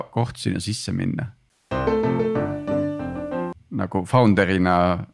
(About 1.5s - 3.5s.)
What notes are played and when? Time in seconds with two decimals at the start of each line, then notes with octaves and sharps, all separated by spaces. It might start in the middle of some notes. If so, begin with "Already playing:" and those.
1.71 C2 C4 C5
1.87 A3 A4
2.03 C3 F3 A3 A4
2.19 A3 A4
2.35 G1 D4 D5
2.67 G2 D3 D4 D5
2.99 F1 C4 C5
3.15 D4 D5
3.31 F3 C4 C5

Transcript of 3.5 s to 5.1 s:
nagu founder'ina